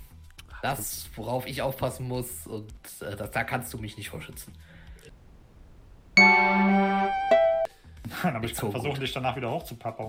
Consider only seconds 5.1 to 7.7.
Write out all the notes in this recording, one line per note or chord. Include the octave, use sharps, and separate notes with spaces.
G3 F#4 A5 C#7
G5
E5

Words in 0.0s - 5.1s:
das, worauf ich aufpassen muss, und äh, das, da kannst du mich nicht vorschützen.